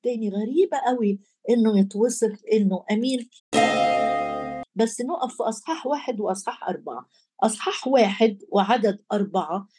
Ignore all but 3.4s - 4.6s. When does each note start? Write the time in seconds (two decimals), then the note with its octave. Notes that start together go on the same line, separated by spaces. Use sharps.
3.53 D2 C4 D#5 F5